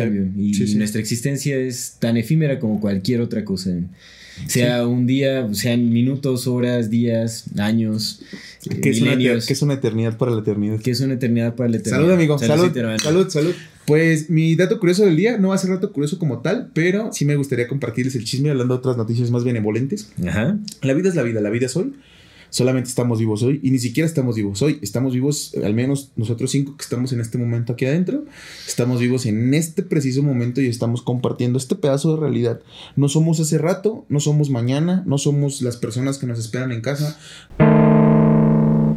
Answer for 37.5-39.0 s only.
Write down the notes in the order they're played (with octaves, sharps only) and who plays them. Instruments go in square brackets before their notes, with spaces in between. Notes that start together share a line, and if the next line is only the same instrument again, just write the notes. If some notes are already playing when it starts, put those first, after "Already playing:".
[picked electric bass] D#3 A3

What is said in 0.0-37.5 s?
cambio y, Sí, sí. nuestra existencia es tan efímera como cualquier otra cosa. Sea un día, sean minutos, horas, días, años, eh, ¿Qué es, una, es una eternidad para la eternidad? que es una eternidad para la eternidad. Salud, amigo. Salud, salud, salud. Pues mi dato curioso del día no va a ser dato curioso como tal, pero sí me gustaría compartirles el chisme hablando de otras noticias más benevolentes. Ajá. La vida es la vida, la vida es hoy. Solamente estamos vivos hoy y ni siquiera estamos vivos hoy. Estamos vivos, eh, al menos nosotros cinco que estamos en este momento aquí adentro, estamos vivos en este preciso momento y estamos compartiendo este pedazo de realidad. No somos hace rato, no somos mañana, no somos las personas que nos esperan en casa,